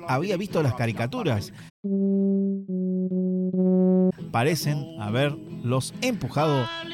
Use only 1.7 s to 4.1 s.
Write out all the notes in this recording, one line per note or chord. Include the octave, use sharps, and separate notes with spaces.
G3
F#3
F#3
F#3